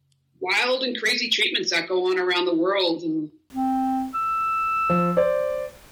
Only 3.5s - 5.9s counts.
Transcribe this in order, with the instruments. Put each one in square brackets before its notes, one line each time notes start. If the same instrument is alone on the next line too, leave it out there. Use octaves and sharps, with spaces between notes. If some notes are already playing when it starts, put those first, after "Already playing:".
[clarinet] C4
E6
[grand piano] F3
C5 D5